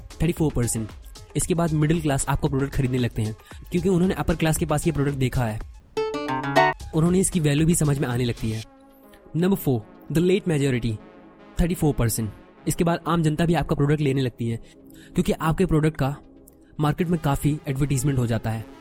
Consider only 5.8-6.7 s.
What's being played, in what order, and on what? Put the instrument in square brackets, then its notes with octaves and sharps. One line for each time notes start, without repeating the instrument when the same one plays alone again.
[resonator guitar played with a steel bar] A4
D4
C3
C#3
D3 F#4 E5 F#5 A5 A#5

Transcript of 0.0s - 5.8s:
thirty four percent इसके बाद मिडिल क्लास आपका प्रोडक्ट खरीदने लगते हैं, क्योंकि उन्होंने अपर क्लास के पास ये प्रोडक्ट देखा है।